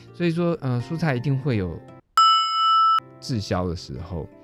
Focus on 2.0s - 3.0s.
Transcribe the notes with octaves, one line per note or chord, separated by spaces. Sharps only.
E6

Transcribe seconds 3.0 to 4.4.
滞销的时候。